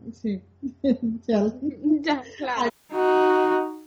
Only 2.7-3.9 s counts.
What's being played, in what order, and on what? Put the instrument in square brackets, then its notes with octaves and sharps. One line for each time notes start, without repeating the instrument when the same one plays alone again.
[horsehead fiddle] D#4 F#4